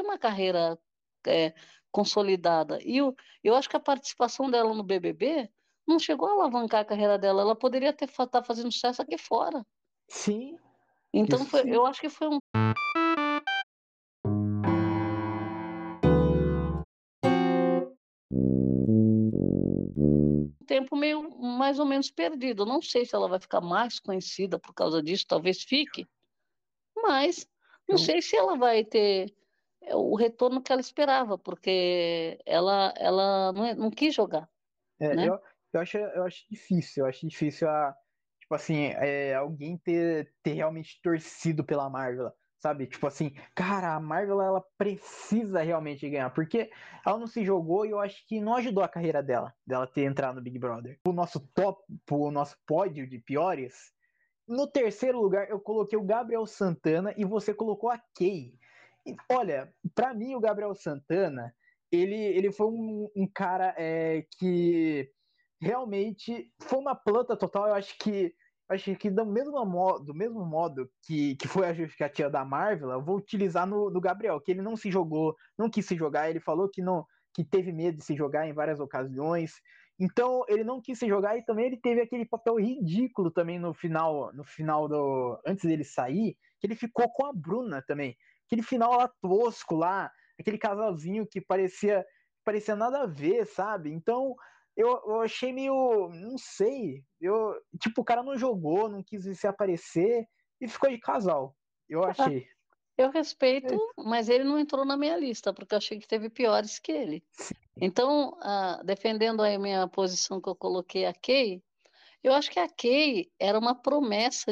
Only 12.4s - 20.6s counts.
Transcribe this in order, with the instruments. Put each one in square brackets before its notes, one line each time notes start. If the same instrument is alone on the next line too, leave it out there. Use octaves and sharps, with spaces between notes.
[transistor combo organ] A2
D6
E4
D4
G5
[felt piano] G#2
[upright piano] F2 A2
[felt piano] D2 E3 F#3 [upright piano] B3
[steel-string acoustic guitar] F3 C4 F#4
[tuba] C2
A2
F#1
D2